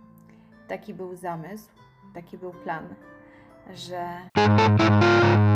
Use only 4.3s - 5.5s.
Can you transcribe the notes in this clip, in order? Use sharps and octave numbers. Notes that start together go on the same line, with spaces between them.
G#2 G#4
A4
G#2 E4
F4
G#2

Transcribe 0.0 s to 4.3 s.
Taki był zamysł, taki był plan, że